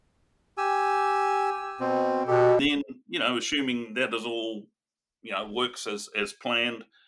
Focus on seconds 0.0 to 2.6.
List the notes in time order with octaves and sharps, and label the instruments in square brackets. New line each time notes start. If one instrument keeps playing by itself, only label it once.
[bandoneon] G4 G#5 E6
B2 C4
[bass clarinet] B2 [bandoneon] G4 A4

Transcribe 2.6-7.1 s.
then, you know, assuming that is all, you know, works as, as planned,